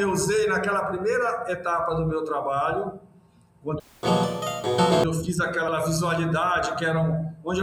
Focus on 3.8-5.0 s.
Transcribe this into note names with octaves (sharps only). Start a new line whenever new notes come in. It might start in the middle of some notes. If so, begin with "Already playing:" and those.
D#2 B2 F3 F#3 G#3 A#3
D5
D#5 F5
G#2 B2
F3 F#3 B3 F#4 A4
D2 A2 E3 C#4 F4 C5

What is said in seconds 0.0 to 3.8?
eu usei naquela primeira etapa do meu trabalho, quando